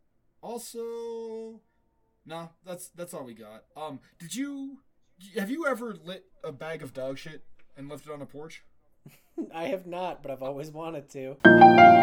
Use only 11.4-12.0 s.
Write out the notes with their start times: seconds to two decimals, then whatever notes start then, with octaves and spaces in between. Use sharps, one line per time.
11.45 A#2 F3 D#4 G6
11.61 G5
11.78 F5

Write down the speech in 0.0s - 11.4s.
Also, nah, that's that's all we got. Um, did you have you ever lit a bag of dog shit and left it on a porch? I have not, but I've always wanted to.